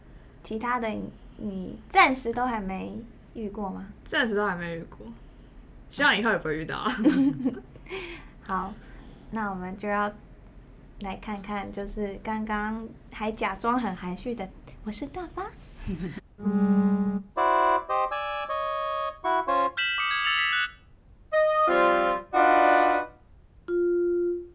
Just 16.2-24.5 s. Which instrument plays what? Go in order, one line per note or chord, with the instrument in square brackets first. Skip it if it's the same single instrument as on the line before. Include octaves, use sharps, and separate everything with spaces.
[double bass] G3 G#3
[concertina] E4 F#4 C5 D5
G4 C5 D#5
D5 G#5 E6
C#5 D#5
E4 F#4 C#6
C#4 F4 C5 C#5
[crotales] F6 G6 B6 E7 F#7
D6 D#6 C#7
G#6
E6 A6 C#7 F7 F#7
B6
F#6
[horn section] D#5
F3 G3 C4 F4
D4 D#4 F4 F#4 B4 D5
[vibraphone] F4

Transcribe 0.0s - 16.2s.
其他的你暂时都还没遇过吗？暂时都还没遇过，希望以后也不会遇到。好，那我们就要来看看，就是刚刚还假装很含蓄的，我是大发。